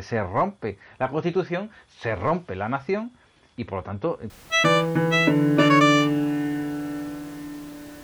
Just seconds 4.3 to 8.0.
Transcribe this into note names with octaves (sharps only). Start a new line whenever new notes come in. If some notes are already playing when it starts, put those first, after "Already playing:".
E5
E3 D5
E3
E5
D3
D3 D5
C#5
D5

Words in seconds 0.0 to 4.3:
Se rompe la constitución, se rompe la nación y por lo tanto,